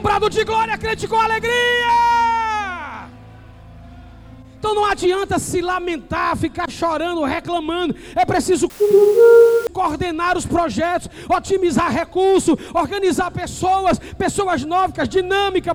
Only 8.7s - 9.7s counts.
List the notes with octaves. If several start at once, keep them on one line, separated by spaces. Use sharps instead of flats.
G#4
G4
G#4
A#4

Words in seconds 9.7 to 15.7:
coordenar os projetos, otimizar recursos, organizar pessoas, pessoas novas, dinâmica,